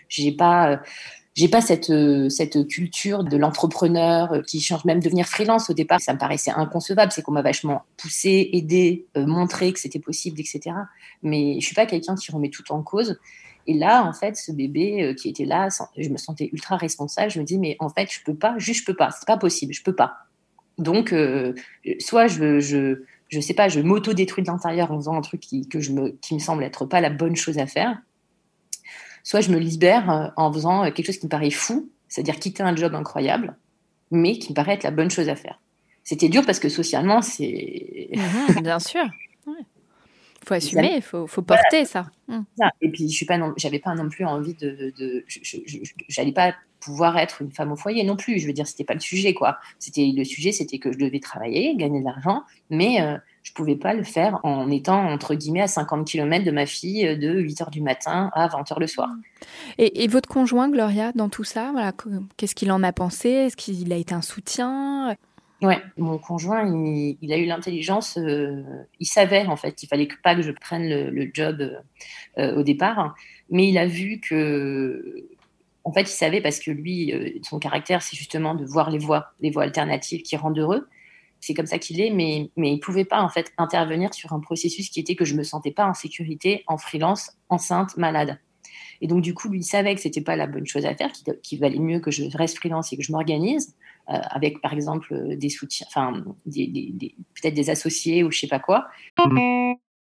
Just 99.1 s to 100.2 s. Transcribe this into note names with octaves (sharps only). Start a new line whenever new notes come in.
F4
C#3
C3
B3